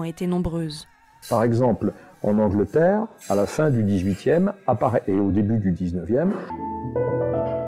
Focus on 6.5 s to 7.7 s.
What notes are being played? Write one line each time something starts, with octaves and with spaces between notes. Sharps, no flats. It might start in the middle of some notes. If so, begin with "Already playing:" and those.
Already playing: E2 A5
A3
B2
B4
E2 B4
D5
A3 E5